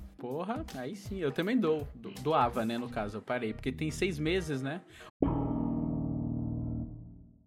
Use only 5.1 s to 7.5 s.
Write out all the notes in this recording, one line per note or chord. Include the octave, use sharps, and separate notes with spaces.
D#1 A#1 D#3 C#4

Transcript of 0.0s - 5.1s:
Porra, aí sim, eu também dou. Do- Doava, né, no caso, eu parei. Porque tem seis meses, né?